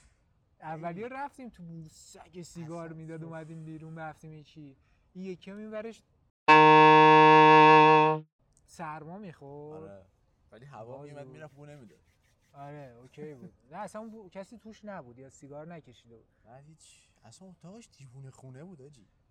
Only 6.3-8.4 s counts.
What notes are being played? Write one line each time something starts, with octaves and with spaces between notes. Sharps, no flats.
D#3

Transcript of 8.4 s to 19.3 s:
سرما می‌خورد. آره. ولی هوا بود. می‌رفت بو نمی‌داد. آره اوکی بود. نه اصلا اون بو- کسی توش نبود یا سیگار نکشیده بود. نه هیچ اصلا اتاقش دیوونه خونه بود آجی.